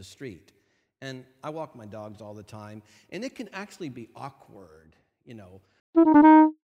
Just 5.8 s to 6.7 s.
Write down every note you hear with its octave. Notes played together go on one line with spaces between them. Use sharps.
E4
D#4
D4
D#4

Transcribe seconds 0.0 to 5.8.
street. And I walk my dogs all the time, and it can actually be awkward, you know,